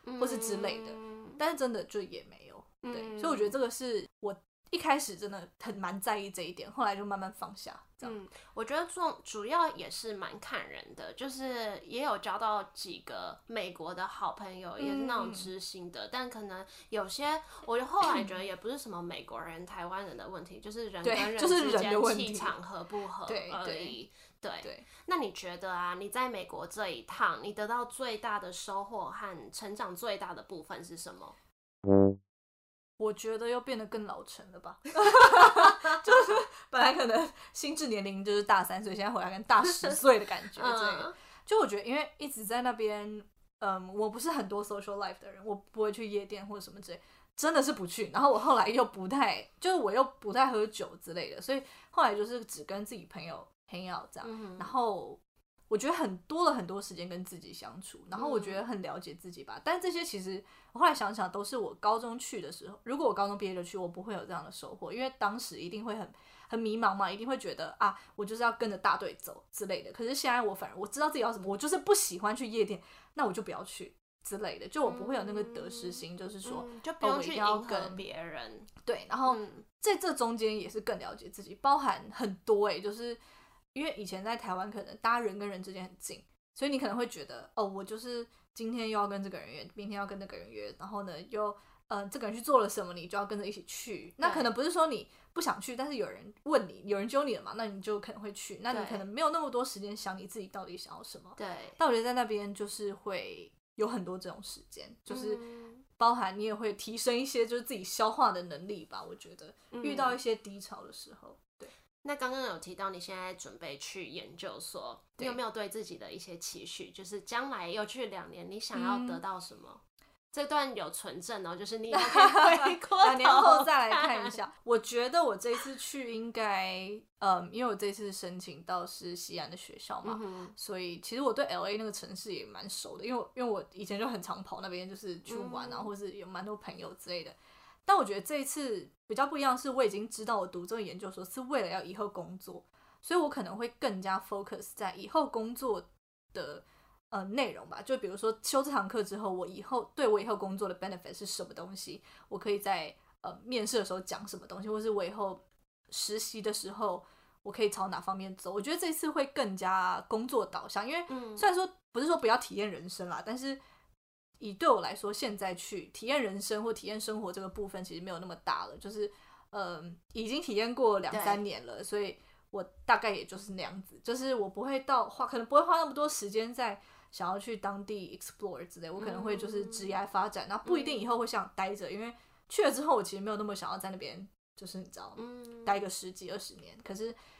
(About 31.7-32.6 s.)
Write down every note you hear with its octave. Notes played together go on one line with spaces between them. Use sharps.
G2